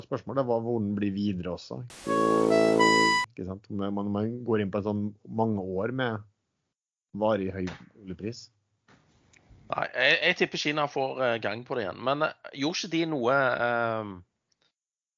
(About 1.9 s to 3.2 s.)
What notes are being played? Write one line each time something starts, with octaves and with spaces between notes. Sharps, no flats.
A1 C#5
E5
B5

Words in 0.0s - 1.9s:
Spørsmålet er hvor den blir videre også.